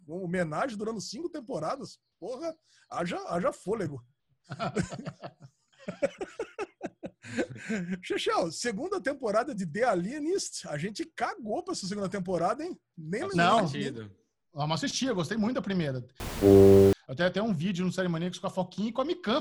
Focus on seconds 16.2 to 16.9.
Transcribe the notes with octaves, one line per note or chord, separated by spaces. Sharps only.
G2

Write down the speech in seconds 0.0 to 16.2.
Um homenagem durando cinco temporadas. Porra, haja, haja fôlego. Xixel, segunda temporada de The Alienist. A gente cagou pra essa segunda temporada, hein? Nem Não, Vamos assistir, eu gostei muito da primeira.